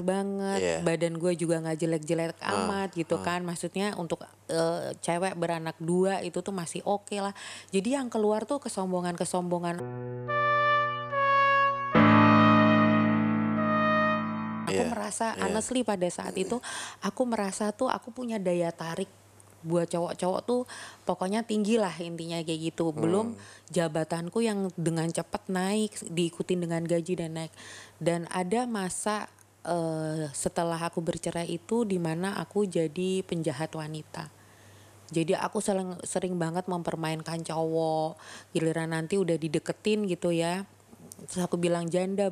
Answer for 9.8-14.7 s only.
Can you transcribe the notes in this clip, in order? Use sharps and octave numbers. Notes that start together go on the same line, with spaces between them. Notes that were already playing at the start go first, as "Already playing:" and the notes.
Already playing: B2 B3
D5
C#5
A2 E3 A3 D4 D#5
D#5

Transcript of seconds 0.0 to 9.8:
banget Iya. badan gue juga nggak jelek-jelek Ah, amat gitu kan maksudnya untuk eh, cewek beranak dua itu tuh masih oke lah jadi yang keluar tuh kesombongan-kesombongan